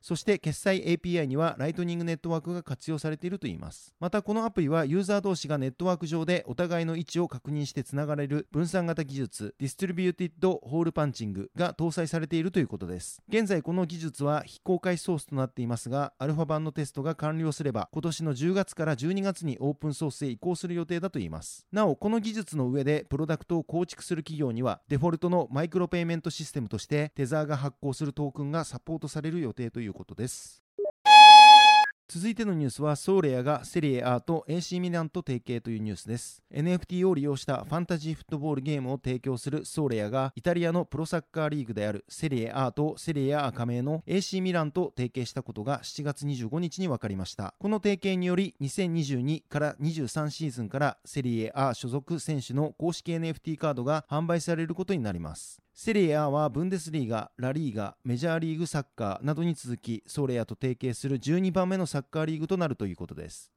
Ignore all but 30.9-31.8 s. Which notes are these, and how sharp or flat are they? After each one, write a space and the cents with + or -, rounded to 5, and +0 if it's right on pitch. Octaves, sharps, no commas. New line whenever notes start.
G#5 +30